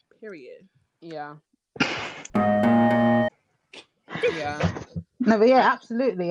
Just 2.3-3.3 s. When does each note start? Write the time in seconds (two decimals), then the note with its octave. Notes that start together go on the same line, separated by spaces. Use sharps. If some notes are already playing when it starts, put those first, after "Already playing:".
2.35 G#2 D#5
2.63 A#2
2.91 A#2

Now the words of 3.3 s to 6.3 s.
Yeah. No, but yeah, absolutely.